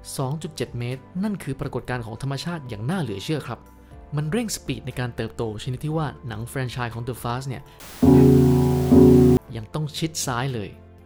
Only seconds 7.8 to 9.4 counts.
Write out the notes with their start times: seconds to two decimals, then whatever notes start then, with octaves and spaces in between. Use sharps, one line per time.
8.02 E2 C#3 F#3
8.91 E2 C#3 F#3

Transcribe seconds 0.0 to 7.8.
2.7 เมตร นั่นคือปรากฏการณ์ของธรรมชาติอย่างน่าเหลือเชื่อครับ มันเร่งสปีดในการเติบโตชนิดที่ว่าหนังแฟรนไชส์ของ The Fast เนี่ย